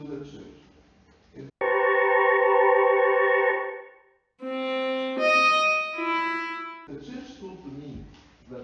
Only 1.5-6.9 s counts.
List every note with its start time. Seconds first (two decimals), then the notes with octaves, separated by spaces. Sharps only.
1.61 G4 B4 C5 A5 A#5 C#6
4.43 C4
5.19 D#5
5.96 E4